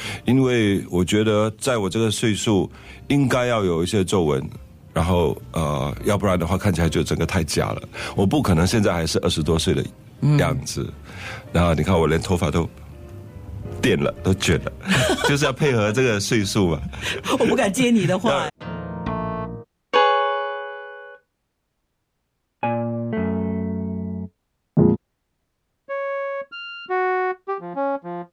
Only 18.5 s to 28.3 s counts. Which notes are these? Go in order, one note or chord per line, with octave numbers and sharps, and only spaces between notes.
E2 A#2 D#3 F3 A3 D#4
A#1 A2 A3
G#4 B4 C#5
A#2 D5 G#5
F#2 A3
F2 A#2 G#3
C#5
F6
F#4
G4
F3
C#4
F3